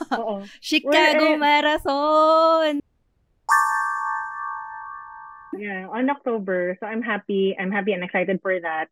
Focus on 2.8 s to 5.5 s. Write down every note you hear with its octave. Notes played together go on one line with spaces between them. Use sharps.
A5 A#5 C#6 D6 G6 A6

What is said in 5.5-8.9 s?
Yeah, on October. So I'm happy. I'm happy and excited for that.